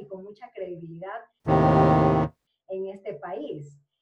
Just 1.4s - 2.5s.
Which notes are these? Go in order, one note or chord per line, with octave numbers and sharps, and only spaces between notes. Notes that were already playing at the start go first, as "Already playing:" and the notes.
D#2 A2 C3 D#3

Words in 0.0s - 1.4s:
y con mucha credibilidad